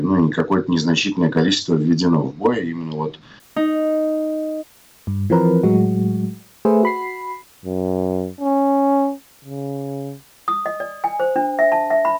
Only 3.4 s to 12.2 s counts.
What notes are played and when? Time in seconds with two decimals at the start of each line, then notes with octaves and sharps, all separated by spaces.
3.56 D#4
5.07 G2
5.30 E3 F3 C4 A#4 B4
5.63 A2 F#3 G#3 F#4
6.65 A3 G#4 B4 C5 E5
6.83 F#4 B5 C7
7.65 F#2
8.41 C#4
9.45 C#3
10.48 D#6
10.66 D#5
10.80 D5
11.04 G#5
11.20 C5
11.36 D4
11.59 E5
11.72 A5
11.90 E5
12.05 B5